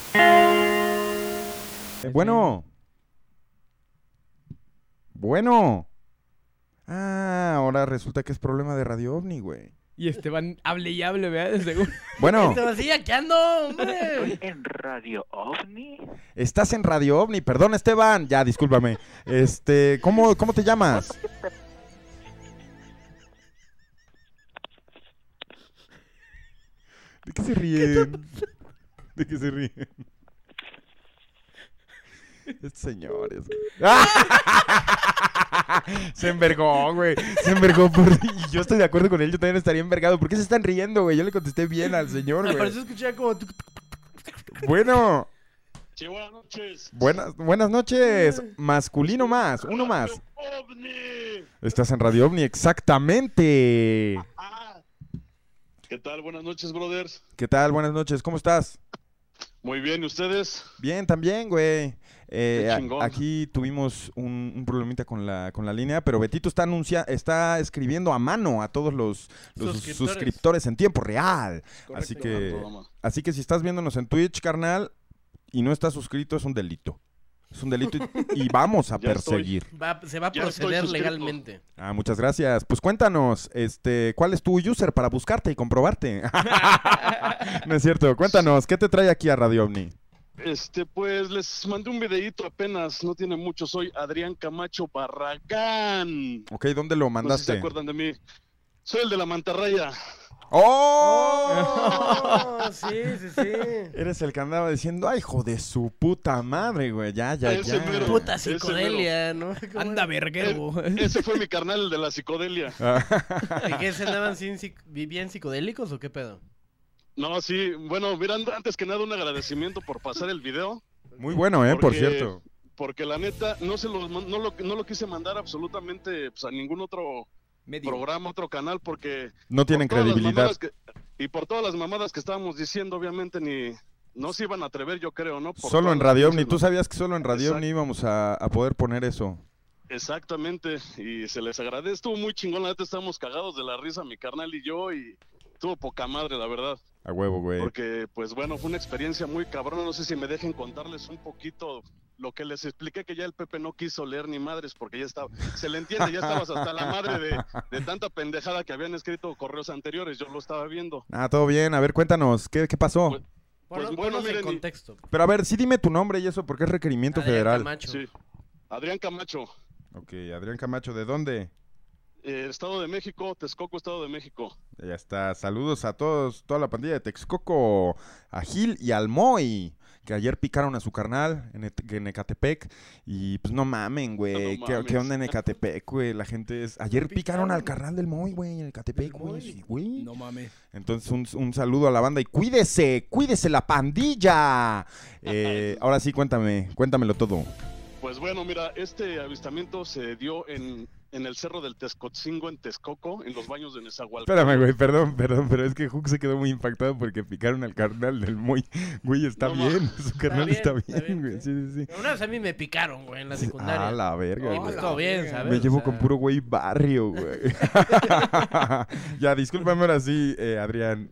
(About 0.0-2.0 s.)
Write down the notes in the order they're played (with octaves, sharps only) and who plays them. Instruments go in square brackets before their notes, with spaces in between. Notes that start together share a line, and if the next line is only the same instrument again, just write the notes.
[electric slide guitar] G#3 F4